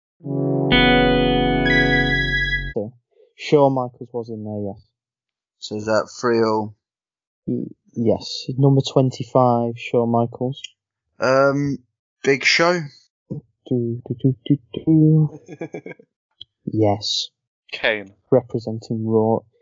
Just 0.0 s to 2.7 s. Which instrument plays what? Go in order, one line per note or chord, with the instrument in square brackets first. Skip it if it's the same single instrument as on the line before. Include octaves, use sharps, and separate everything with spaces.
[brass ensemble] C#3 E3 F#3
[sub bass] F#1 [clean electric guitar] B3
[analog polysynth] G#6 B6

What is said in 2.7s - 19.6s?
2-2. Shawn Michaels was in there, yes. So is that three all? Y- Yes. Number 25, Shawn Michaels. Um. Big Show. Do, do, do, do, do. Yes. Kane. Representing Raw.